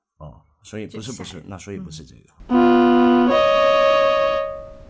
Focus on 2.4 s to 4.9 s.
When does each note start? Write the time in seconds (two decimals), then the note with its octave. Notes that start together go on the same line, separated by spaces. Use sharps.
2.51 B3 F4
3.29 C#5 D#5